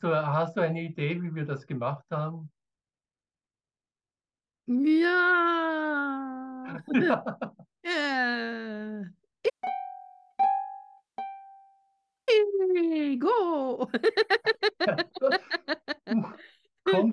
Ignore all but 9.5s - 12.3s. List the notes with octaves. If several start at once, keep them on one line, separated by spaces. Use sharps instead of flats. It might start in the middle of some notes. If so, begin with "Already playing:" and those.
F#5 G5
G5 G#5
G5